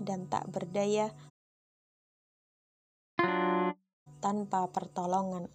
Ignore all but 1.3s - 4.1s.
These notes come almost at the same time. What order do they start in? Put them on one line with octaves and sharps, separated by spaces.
F4 F#3 D4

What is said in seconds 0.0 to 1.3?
dan tak berdaya